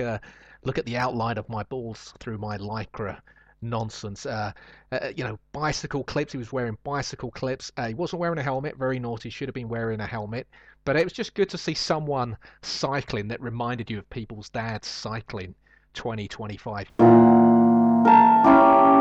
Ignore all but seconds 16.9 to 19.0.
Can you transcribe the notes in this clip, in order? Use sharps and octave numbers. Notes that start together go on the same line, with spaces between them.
A#2 E3 F#5
A#4 A5
C#4 E4 G4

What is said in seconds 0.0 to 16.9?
uh, look at the outline of my balls through my lycra nonsense. Uh, uh, you know, bicycle clips. He was wearing bicycle clips. Uh, he wasn't wearing a helmet. Very naughty. Should have been wearing a helmet. But it was just good to see someone cycling that reminded you of people's dads cycling 20, 25